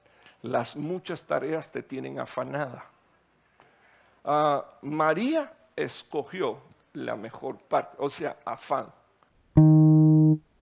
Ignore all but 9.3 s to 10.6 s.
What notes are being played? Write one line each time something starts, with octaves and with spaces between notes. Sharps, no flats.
D#3